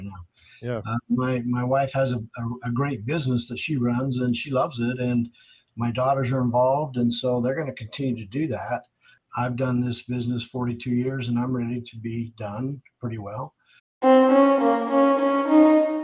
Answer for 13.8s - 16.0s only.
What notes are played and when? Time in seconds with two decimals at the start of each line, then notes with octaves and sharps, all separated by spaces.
14.03 C4
14.32 C#4
14.61 A#3
14.90 C#4
15.20 C#4
15.49 D#4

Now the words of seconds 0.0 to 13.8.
now yeah. Uh, my my wife has a, a, a, great business that she runs and she loves it and my daughters are involved, and so they're going to continue to do that. I've done this business 42 years, and I'm ready to be done pretty well